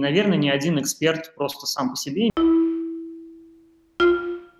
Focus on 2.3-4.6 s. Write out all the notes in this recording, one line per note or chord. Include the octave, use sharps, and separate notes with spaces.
E4
F4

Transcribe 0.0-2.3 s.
наверное, ни один эксперт просто сам по себе